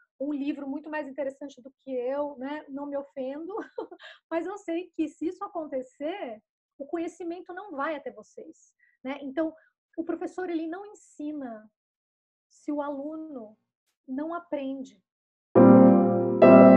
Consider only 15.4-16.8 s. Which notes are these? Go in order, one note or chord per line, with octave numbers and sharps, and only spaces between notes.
A#2 G3 C4
A#2 G3 C4 E5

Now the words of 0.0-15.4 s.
um livro muito mais interessante do que eu, né? Não me ofendo, mas eu sei que se isso acontecer, o conhecimento não vai até vocês, né? Então, o professor ele não ensina se o aluno não aprende.